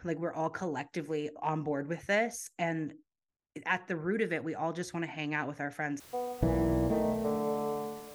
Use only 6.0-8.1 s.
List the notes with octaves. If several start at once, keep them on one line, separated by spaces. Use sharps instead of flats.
B3
B1 A#2 E3
D#3 A3
D3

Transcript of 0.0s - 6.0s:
Like we're all collectively on board with this. And at the root of it, we all just want to hang out with our friends